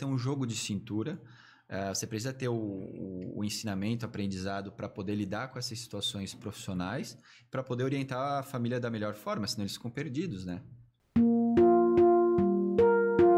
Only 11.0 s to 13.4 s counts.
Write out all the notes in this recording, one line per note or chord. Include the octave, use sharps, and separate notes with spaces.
A#3
F4
F4
G3
A#4
F4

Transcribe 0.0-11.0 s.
um jogo de cintura, uh, você precisa ter o, o, o ensinamento, aprendizado para poder lidar com essas situações profissionais, para poder orientar a família da melhor forma, senão eles ficam perdidos, né?